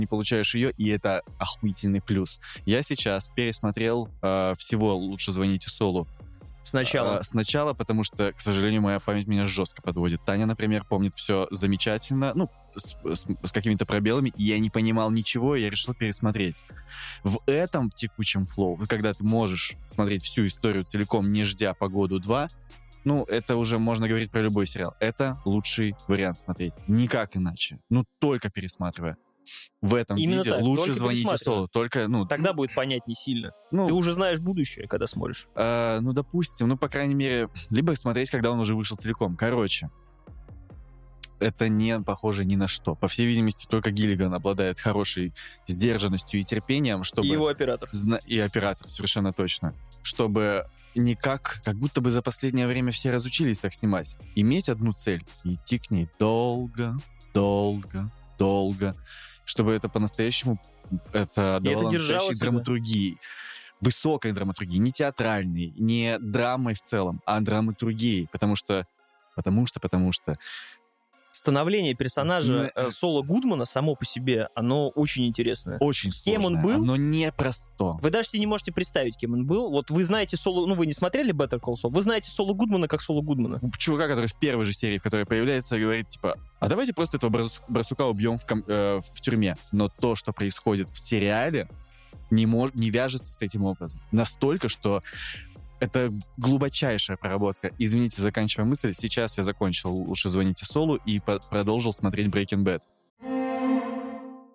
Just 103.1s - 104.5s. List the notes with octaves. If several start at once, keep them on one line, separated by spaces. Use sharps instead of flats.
A#3 C4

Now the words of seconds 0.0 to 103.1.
не получаешь ее, и это охуительный плюс. Я сейчас пересмотрел э, всего «Лучше звоните Солу» Сначала. э, сначала, потому что, к сожалению, моя память меня жестко подводит. Таня, например, помнит все замечательно, ну, с, с- с какими-то пробелами, и я не понимал ничего, и я решил пересмотреть. В этом текучем флоу, когда ты можешь смотреть всю историю целиком, не ждя погоду 2, ну, это уже можно говорить про любой сериал. Это лучший вариант смотреть. Никак иначе. Ну, только пересматривая. В этом Именно виде так, лучше звоните. Солу. Только, ну, Тогда будет понятней сильно. ну, Ты уже знаешь будущее, когда смотришь. Э, ну, допустим, ну, по крайней мере, либо смотреть, когда он уже вышел целиком. Короче, это не похоже ни на что. По всей видимости, только Гиллиган обладает хорошей сдержанностью и терпением, чтобы... И его оператор. зна- И оператор, совершенно точно. Чтобы никак, как будто бы за последнее время все разучились так снимать. Иметь одну цель и идти к ней долго, долго, долго, чтобы это по-настоящему это это давало держало настоящей тебя. драматургии. Высокой драматургии, не театральной, не драмой в целом, а драматургией. Потому что, потому что, потому что Становление персонажа э, Соло Гудмана само по себе, оно очень интересное. очень Кем он сложное, был? но непросто. Вы даже себе не можете представить, кем он был. Вот вы знаете Соло... Ну, вы не смотрели Better Call Saul? Вы знаете Соло Гудмана как Соло Гудмана. Чувака, который в первой же серии, в которой появляется, говорит, типа, а давайте просто этого барсука убьем в, ком- э, в тюрьме. Но то, что происходит в сериале, не, мож- не вяжется с этим образом. Настолько, что это глубочайшая проработка. Извините, заканчивая мысль. Сейчас я закончил «Лучше звоните Солу» и по- продолжил смотреть Breaking Bad.